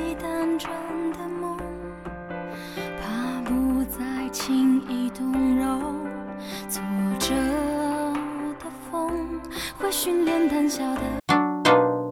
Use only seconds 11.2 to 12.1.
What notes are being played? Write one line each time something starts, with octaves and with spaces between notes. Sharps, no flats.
F#3 D4
B2 A#3 D4 D#4 B4 C5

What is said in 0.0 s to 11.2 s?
单纯的梦，怕不再轻易动容。挫折的风会训练胆小的